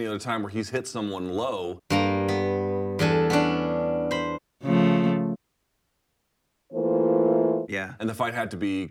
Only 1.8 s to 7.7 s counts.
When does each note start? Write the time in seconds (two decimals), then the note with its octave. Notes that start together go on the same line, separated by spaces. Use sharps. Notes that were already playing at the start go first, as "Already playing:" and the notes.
1.90 G2 A#3 A#5
2.28 B3
2.99 E2 D4 A4 G#5
3.30 B3 C#4 D4
4.11 C5 B5
4.63 C#3 F3 A3
6.73 E3 A3 A#3 F4 C5